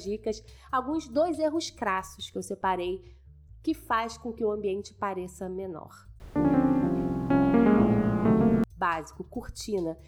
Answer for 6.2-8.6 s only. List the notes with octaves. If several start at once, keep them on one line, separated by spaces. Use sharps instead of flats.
D#2 D3 F3 D4
C#4
C4
C#4
C2 C3 F3
C2 C3 F3 C#4
A#3
G#3
A#1 A2 F3
C#2 C3 D#3 F#3 A3
A#3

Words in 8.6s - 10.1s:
Básico, cortina.